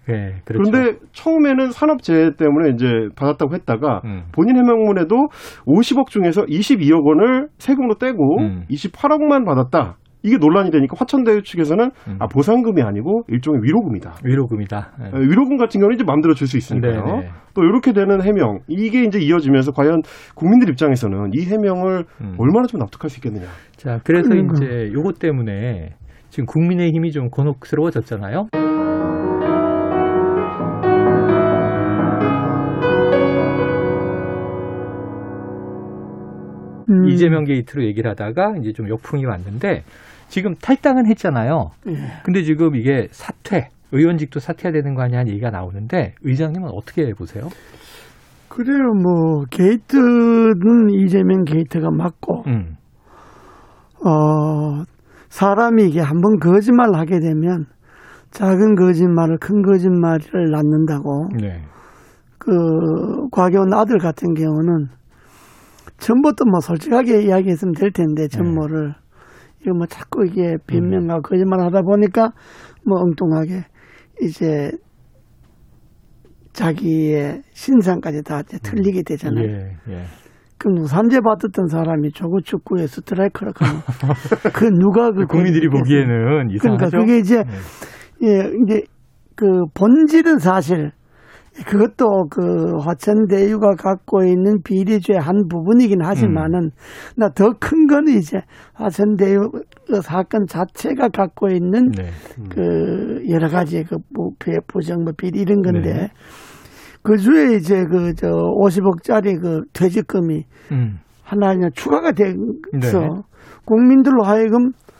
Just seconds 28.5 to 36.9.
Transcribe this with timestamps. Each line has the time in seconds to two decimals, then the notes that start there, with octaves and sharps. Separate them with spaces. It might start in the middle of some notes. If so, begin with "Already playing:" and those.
28.53 D#3 D#4
28.77 F#1
29.00 E2
29.23 F#3
29.41 D#4
29.45 D#3 E4
29.69 F#1
29.91 E2 F#4
30.14 F#3
30.37 F#3 G#4
30.60 A1
30.83 G#2 F#4
31.06 A1
31.29 F#3 E4
31.52 A1
31.75 G#2
31.99 A1
32.21 C#3 G#4
32.45 G#1
32.67 F#2
32.82 B4
32.90 F#3
33.12 C#3 C#5
33.36 G#1
33.58 F#2 B4
33.82 F#3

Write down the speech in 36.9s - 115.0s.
음. 이재명 게이트로 얘기를 하다가 이제 좀 역풍이 왔는데 지금 탈당은 했잖아요. 예. 근데 지금 이게 사퇴, 의원직도 사퇴해야 되는 거 아니야 하는 얘기가 나오는데 의장님은 어떻게 보세요? 그래요, 뭐, 게이트는 이재명 게이트가 맞고, 음. 어, 사람이 이게 한번 거짓말 하게 되면 작은 거짓말을 큰 거짓말을 낳는다고, 네. 그, 과교원 아들 같은 경우는 전부터 뭐 솔직하게 이야기했으면 될 텐데, 전모를. 이거 뭐 자꾸 이게 변명하고 거짓말 하다 보니까 뭐 엉뚱하게 이제 자기의 신상까지 다 이제 틀리게 되잖아요. 예, 예. 그럼 산재 받았던 사람이 조구 축구에 스트라이커로 가면 그 누가 그 국민들이? 보기에는 이상하죠. 그러니까 그게 이제 네. 예 이제 그 본질은 사실 그것도 그 화천대유가 갖고 있는 비리죄 한 부분이긴 하지만은 나더 큰 거는 이제 화천대유 그 사건 자체가 갖고 있는 네. 그 여러 가지 그 부패 부정 뭐 비리 이런 건데 네. 그 주에 이제 그 저 50억짜리 그 퇴직금이 음. 하나 그냥 추가가 돼서 네. 국민들로 하여금